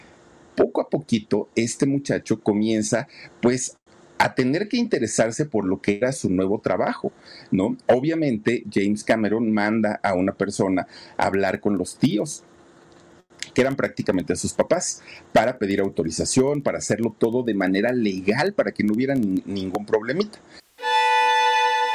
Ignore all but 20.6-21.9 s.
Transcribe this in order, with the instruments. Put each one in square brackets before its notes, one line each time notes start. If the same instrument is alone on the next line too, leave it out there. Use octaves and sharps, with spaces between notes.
[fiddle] B4 A5